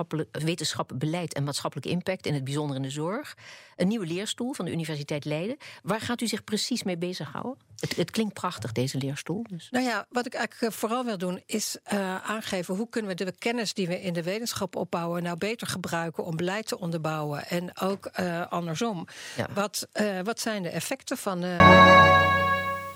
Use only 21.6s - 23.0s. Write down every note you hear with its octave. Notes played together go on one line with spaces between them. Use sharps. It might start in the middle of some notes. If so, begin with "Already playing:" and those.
Already playing: F#2 D#3 F#3 A3 C#5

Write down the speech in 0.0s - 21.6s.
wetenschap, beleid en maatschappelijke impact, in het bijzonder in de zorg. Een nieuwe leerstoel van de Universiteit Leiden. Waar gaat u zich precies mee bezighouden? Het, het klinkt prachtig, deze leerstoel. Dus. Nou ja, wat ik eigenlijk vooral wil doen, is uh, aangeven hoe kunnen we de kennis die we in de wetenschap opbouwen, nou beter gebruiken om beleid te onderbouwen. En ook uh, andersom. Ja. Wat, uh, wat zijn de effecten van